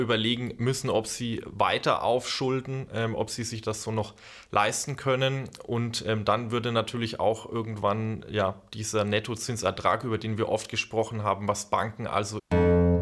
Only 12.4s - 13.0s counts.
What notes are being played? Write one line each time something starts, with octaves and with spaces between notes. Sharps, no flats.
F2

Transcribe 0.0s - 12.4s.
überlegen müssen, ob sie weiter aufschulden, ähm, ob sie sich das so noch leisten können. Und ähm, dann würde natürlich auch irgendwann ja dieser Nettozinsertrag, über den wir oft gesprochen haben, was Banken also